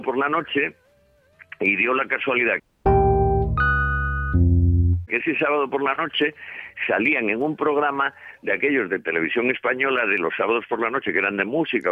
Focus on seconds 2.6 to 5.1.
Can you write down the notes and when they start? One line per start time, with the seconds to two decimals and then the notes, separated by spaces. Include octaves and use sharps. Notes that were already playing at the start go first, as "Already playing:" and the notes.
2.86 A#1 D#2 A2 G4 G5
3.57 C#2 D#6 F#6
4.34 F2